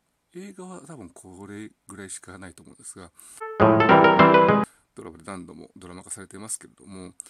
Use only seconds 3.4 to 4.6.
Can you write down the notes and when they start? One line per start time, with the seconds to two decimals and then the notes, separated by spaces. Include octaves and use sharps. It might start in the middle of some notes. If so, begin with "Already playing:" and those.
Already playing: A4
3.60 A2 F3 G#3
3.80 A4
3.89 E3 G3 C4 A#4
4.04 A#4
4.19 E3 G3 C4 C5
4.34 B4
4.49 G#3